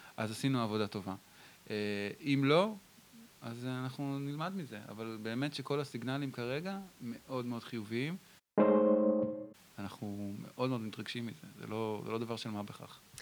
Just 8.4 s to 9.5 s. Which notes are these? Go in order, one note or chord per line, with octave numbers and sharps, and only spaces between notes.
G#3 A3 D#4 C5 C#5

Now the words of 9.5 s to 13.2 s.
אנחנו מאוד מאוד מתרגשים מזה, זה לא, זה לא דבר של מה בכך.